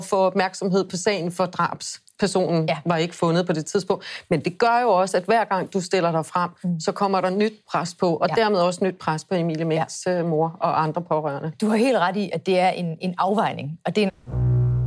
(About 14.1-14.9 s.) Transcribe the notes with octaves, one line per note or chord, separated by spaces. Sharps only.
B1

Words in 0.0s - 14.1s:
få opmærksomhed på sagen for drabs personen ja. var ikke fundet på det tidspunkt. Men det gør jo også, at hver gang du stiller dig frem, mm. så kommer der nyt pres på, og ja. dermed også nyt pres på Emilie Mænks ja. Øh, mor og andre pårørende. Du har helt ret i, at det er en, en afvejning, og det er en